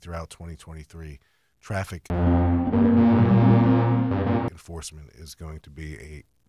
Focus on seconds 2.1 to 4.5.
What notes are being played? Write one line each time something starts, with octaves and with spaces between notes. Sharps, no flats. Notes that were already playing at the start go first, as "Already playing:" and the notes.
Already playing: F2
C4
C4
G2 A#3
A#2
G2
A#2 G3
G3
C4
A#3
C4
G2
A#2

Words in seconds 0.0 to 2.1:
throughout 2023, traffic